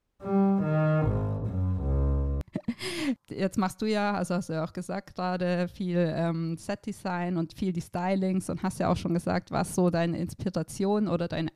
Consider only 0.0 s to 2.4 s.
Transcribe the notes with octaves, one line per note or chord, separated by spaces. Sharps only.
G3
D#3
G#1
F#2
C#2